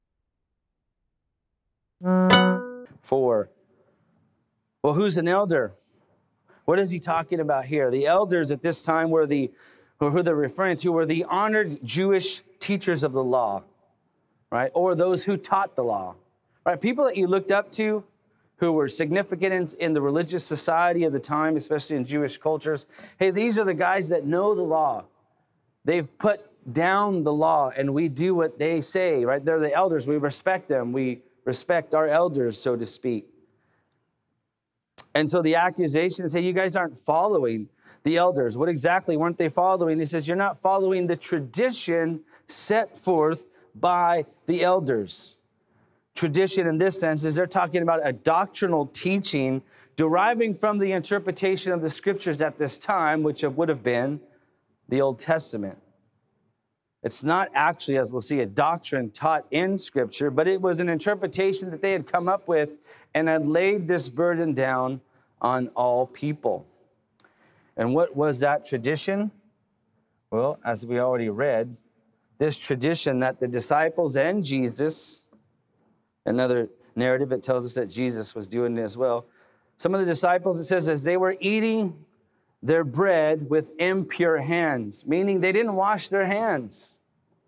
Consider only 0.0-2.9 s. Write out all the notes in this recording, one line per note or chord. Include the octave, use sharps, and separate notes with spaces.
F#3
B3 F#5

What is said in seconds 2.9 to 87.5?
4. Well, who's an elder? What is he talking about here? The elders at this time were the, who they're referring to, were the honored Jewish teachers of the law, right? Or those who taught the law, right? People that you looked up to who were significant in, in the religious society of the time, especially in Jewish cultures. Hey, these are the guys that know the law. They've put down the law and we do what they say, right? They're the elders. We respect them. We respect our elders, so to speak. And so the accusation is, hey, you guys aren't following the elders. What exactly weren't they following? He says, you're not following the tradition set forth by the elders. Tradition, in this sense, is they're talking about a doctrinal teaching deriving from the interpretation of the scriptures at this time, which would have been the Old Testament. It's not actually, as we'll see, a doctrine taught in Scripture, but it was an interpretation that they had come up with and had laid this burden down on all people. And what was that tradition? Well, as we already read, this tradition that the disciples and Jesus, another narrative, it tells us that Jesus was doing it as well. Some of the disciples, it says, as they were eating their bread with impure hands, meaning they didn't wash their hands